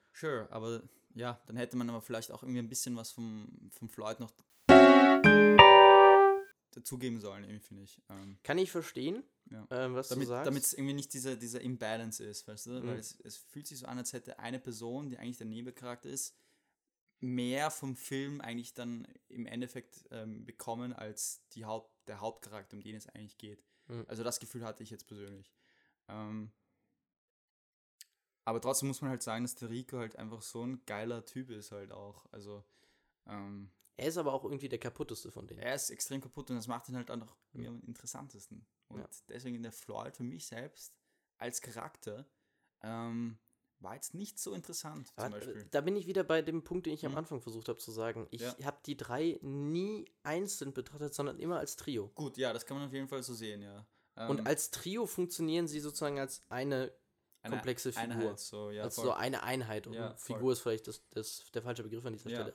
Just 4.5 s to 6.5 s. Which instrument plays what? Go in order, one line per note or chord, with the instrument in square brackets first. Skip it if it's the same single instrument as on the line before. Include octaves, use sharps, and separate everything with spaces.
[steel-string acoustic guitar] C4 [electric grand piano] C#4 F#4 E5
[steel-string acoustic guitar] G#3 D4 G#4 [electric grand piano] G6 D7
[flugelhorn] G4 [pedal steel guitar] B4 D5 A#5 [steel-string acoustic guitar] C#5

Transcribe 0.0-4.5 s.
sure, aber ja, dann hätte man aber vielleicht auch irgendwie ein bisschen was vom, vom Floyd noch